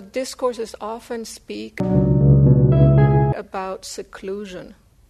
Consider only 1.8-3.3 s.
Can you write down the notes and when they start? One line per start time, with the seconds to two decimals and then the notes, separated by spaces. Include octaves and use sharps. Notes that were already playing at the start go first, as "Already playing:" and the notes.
Already playing: C#2 B2 F#3 D4 D5
1.95 C#2
2.21 C#2
2.46 B2
2.72 C#2 E4 E5
2.98 B2 G#4 G#5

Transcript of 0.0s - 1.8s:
discourses often speak